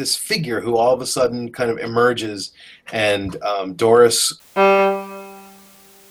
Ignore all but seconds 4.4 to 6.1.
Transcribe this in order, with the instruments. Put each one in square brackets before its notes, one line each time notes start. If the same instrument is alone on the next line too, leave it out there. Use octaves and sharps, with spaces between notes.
[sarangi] G3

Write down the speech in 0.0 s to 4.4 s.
this figure who all of a sudden kind of emerges and um, Doris